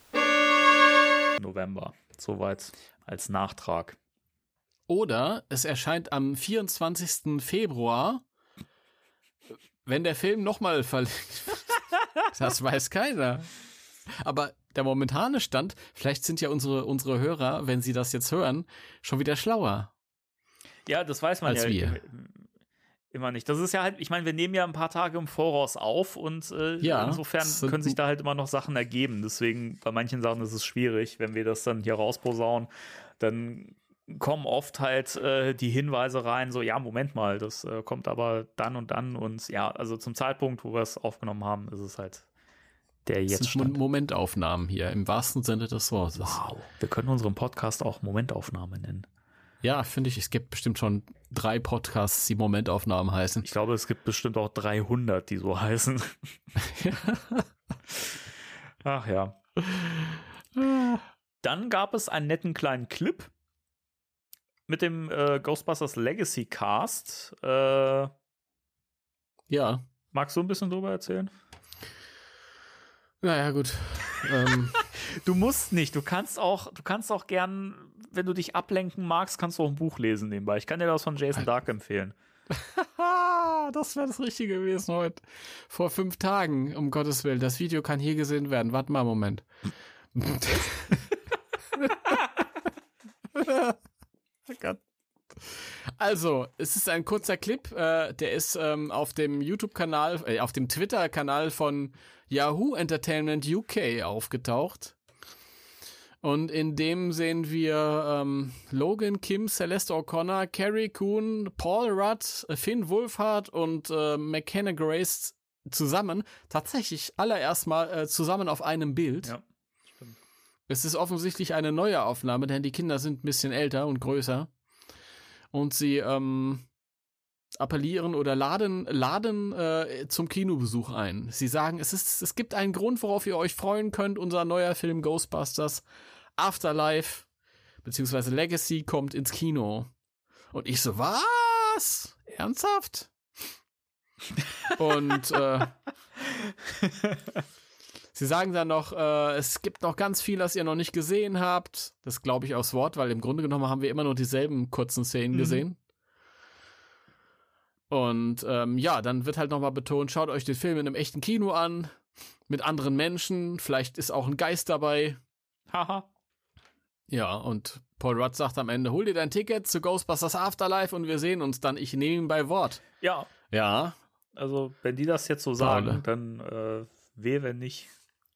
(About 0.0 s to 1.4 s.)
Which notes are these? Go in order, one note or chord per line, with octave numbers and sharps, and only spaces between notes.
D4 C#5